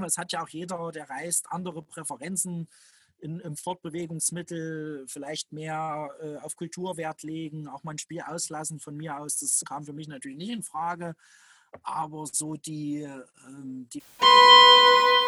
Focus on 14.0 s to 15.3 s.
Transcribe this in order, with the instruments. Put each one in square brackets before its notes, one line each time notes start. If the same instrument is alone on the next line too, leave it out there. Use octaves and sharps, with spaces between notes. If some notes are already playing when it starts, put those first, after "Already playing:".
[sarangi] B4 [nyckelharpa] C6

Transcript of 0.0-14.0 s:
Es hat ja auch jeder, der reist, andere Präferenzen in, im Fortbewegungsmittel, vielleicht mehr äh, auf Kulturwert legen, auch mal ein Spiel auslassen von mir aus. Das kam für mich natürlich nicht in Frage. Aber so die, ähm, die